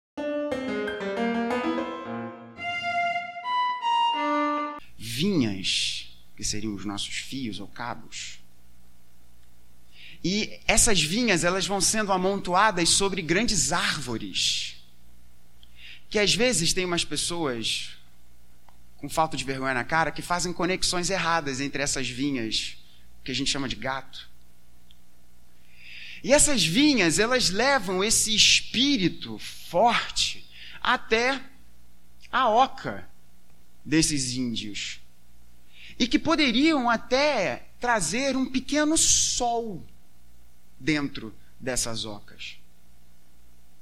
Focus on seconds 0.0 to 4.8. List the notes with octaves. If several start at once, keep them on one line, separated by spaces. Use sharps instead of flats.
D4
C4
G#3
G6
G3
A#3
A#3
B3
E4
C5
A#2
F5
B5
A#5
D4